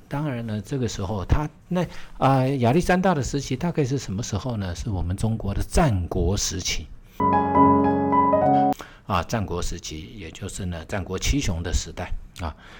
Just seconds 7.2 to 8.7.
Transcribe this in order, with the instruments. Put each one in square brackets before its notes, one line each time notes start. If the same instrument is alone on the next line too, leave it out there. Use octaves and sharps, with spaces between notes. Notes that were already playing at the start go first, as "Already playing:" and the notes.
Already playing: [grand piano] F#2 C#3 G#3 C#4 B5
G#5
F#2 C#3 G#3 C#4 B5
G#5
B5
D#5
C#3 G#3 C#4 F#5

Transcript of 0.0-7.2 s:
当然呢，这个时候他那啊，亚历山大的时期大概是什么时候呢？是我们中国的战国时期